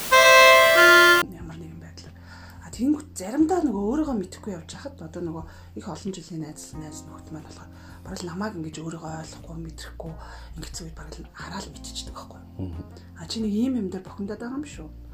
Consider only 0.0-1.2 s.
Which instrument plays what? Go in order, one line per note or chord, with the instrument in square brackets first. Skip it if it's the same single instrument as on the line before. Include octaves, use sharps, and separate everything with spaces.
[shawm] C5 [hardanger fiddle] D5 E5
[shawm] F4